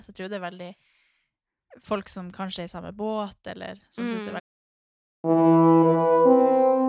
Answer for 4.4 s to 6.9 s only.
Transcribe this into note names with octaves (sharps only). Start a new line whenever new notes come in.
E3
B4
C4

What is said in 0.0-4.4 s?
Så jeg tror det er veldig folk som kanskje er i samme båt, eller som syns det er Mm.